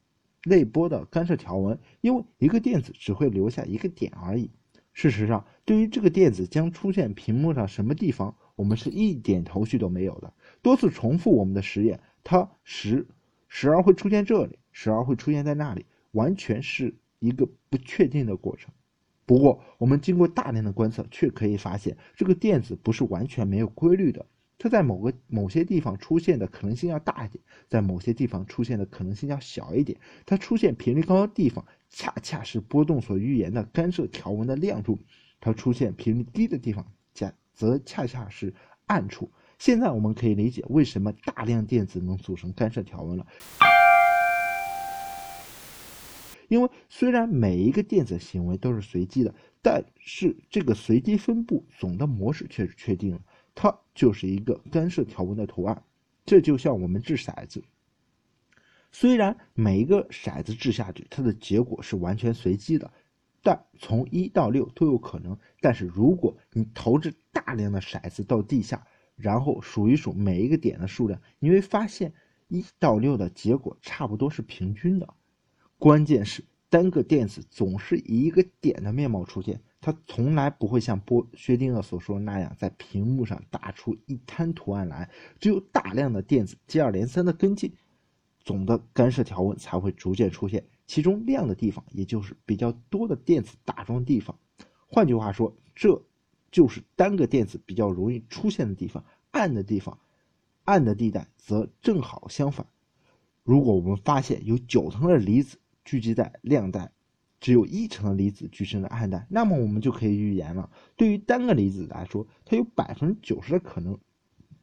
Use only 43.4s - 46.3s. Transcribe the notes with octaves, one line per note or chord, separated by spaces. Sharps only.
F5 G5 D6